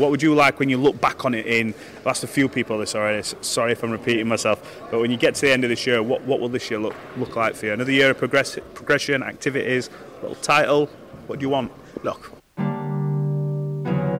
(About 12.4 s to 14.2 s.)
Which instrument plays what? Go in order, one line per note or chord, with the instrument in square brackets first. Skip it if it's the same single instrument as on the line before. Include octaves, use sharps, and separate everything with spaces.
[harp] D3 G3 A#3 D4
E2 C#3 F#3 B3 F#4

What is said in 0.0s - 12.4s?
What would you like when you look back on it? In I've asked a few people this already. Sorry if I'm repeating myself, but when you get to the end of this year, what, what will this year look look like for you? Another year of progress, progression, activities, little title. What do you want? Look,